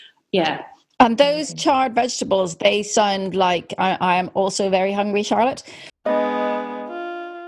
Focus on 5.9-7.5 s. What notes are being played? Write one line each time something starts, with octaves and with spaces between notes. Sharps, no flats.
G#3 B3 D4 D#5
F4